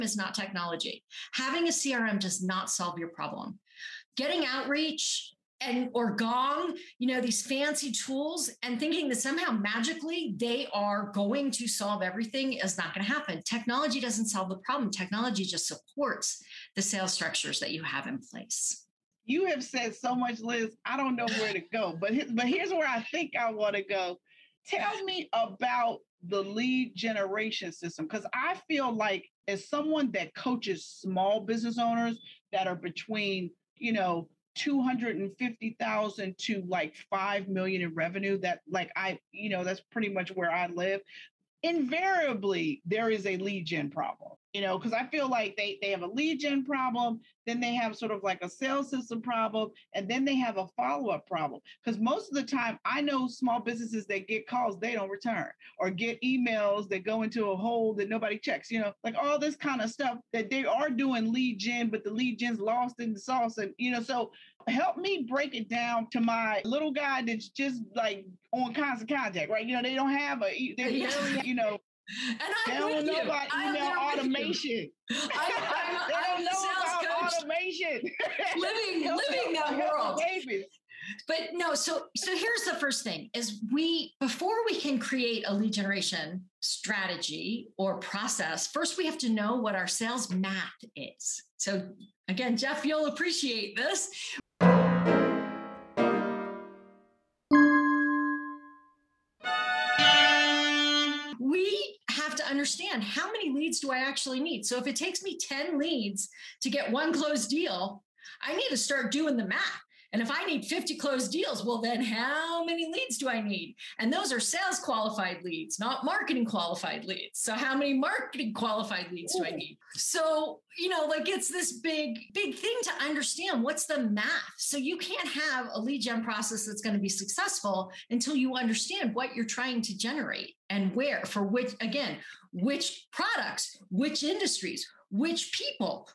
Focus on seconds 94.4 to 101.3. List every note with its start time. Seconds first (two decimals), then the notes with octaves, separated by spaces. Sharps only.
94.61 A#1 F2 B4 C5
95.05 G#3 C4 C#4 E4 A#4
95.97 G3 A#3 D#4 F4
97.51 D4 C6 G#6
99.43 D#5 F#5 A5
99.99 D4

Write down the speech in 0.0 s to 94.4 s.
is not technology. Having a CRM does not solve your problem. Getting outreach, and or gong you know these fancy tools and thinking that somehow magically they are going to solve everything is not going to happen. Technology doesn't solve the problem. Technology just supports the sales structures that you have in place. You have said so much liz. I don't know where to go but but here's where i think i want to go. Tell me about the lead generation system because i feel like as someone that coaches small business owners that are between you know 250,000 to like 5 million in revenue that like I you know that's pretty much where I live. Invariably there is a lead gen problem you know because i feel like they they have a lead gen problem then they have sort of like a sales system problem and then they have a follow-up problem because most of the time i know small businesses that get calls they don't return or get emails that go into a hole that nobody checks you know like all this kind of stuff that they are doing lead gen but the lead gen's lost in the sauce and you know so help me break it down to my little guy that's just like on constant contact, right? You know, they don't have a, they yeah. you know, and I'm they don't know you. about email automation. I, they don't know about automation. Living, living that world. But no, so so here's the first thing is we before we can create a lead generation strategy or process, first we have to know what our sales math is. So again, Jeff, you'll appreciate this.